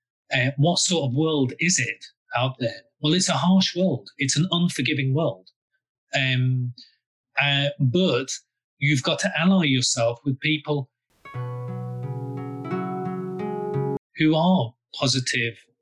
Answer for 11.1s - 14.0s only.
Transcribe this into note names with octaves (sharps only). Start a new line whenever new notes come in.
C#5
B2 B4
F#3
C#3
F#3
E4
F#3 F#4
F#3
G#3
C#3